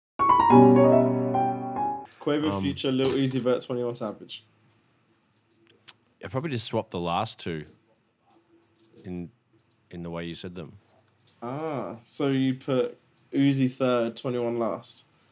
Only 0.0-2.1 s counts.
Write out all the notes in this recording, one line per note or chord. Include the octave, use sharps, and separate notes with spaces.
C#6
B5
A#5
B2 G3 C#4 G#5
C#5
D#5
E5
G5
G#5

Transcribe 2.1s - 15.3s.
Quavo, Um, Future, little Uzi Vert, Twenty One Savage. I probably just swapped the last two in in the way you said them. Ah, so you put Uzi third, Twenty One last,